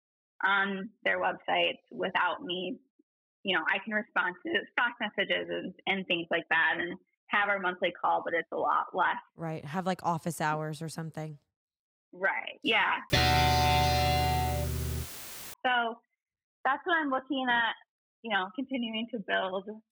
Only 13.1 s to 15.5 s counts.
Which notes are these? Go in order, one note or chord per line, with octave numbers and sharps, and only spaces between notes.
D#2 B2 D5 F#5